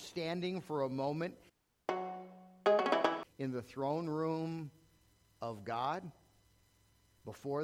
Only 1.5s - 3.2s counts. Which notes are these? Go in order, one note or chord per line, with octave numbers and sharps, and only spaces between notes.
F#3 F#4
G#3 G#4
F#3 F#4
C#4
E3 E4
E3 E4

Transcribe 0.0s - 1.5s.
standing for a moment